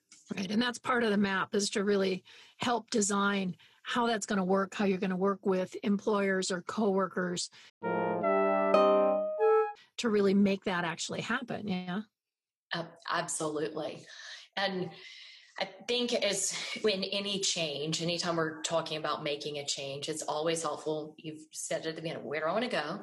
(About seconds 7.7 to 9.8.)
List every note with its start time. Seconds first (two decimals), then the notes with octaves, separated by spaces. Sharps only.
7.83 A2 F3 G#3 A#4
8.23 G3 D4 G4 E5
8.74 C4 D#5
9.40 A4 G#5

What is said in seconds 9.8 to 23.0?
to really make that actually happen. Yeah. Uh, absolutely. And I think as when any change, anytime we're talking about making a change, it's always helpful. You've said it at the beginning, where do I want to go?